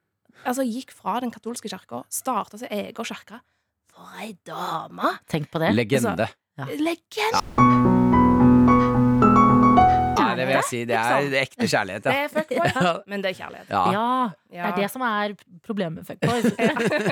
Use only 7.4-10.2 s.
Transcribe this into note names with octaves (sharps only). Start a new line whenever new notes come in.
B2 C#6
F#3
E2 B5
B2
B3 C#6
B2
G#3 E6
C#6
B2
C#6
E2 F#5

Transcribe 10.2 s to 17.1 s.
Ja, det vil jeg si. Det er ekte kjærlighet, Det er fuckboy, men det er kjærlighet. ja. Ja, det er det som er problemet med fuckboys.